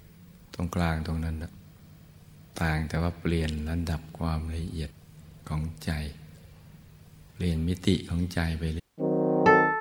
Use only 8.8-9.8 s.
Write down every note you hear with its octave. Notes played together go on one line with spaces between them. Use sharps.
D#3 F#3 C4
A4